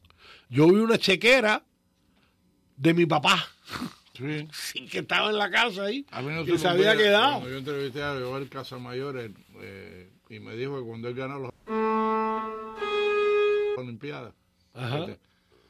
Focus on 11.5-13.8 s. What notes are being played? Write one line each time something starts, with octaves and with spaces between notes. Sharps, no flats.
A3
G#4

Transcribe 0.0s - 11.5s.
Yo vi una chequera de mi papá. Sí. Sí, que estaba en la casa ahí. A mí no que me se había olvida quedado. Cuando yo entrevisté a Joel Casamayor eh, y me dijo que cuando él ganó las